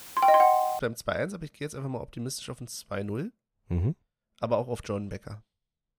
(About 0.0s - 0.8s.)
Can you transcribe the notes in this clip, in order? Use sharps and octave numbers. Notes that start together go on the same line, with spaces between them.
C6
G5
D#5
C6
F#5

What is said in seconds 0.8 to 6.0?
beim 2-1, aber ich gehe jetzt einfach mal optimistisch auf ein 2-0. Mhm. Aber auch auf Jordan Becker.